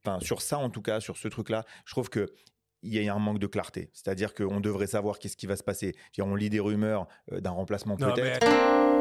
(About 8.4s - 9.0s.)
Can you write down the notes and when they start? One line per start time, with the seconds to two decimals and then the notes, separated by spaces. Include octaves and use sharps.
8.41 A#3
8.46 D4
8.51 C4